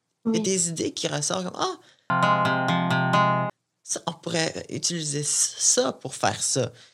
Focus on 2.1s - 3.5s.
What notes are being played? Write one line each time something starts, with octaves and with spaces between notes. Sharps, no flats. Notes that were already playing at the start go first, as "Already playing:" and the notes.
Already playing: C3 F3 F4
G#3
C3
F3
C3
G#3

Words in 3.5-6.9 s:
ça, on pourrait utiliser ça pour faire ça.